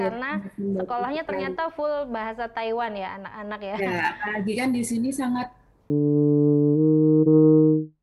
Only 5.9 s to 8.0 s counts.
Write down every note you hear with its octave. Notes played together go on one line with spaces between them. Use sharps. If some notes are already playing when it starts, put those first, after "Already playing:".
Already playing: D3
D#3
D#3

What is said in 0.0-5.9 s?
karena sekolahnya ternyata full bahasa Taiwan ya anak-anak ya. Ya, apalagi kan di sini sangat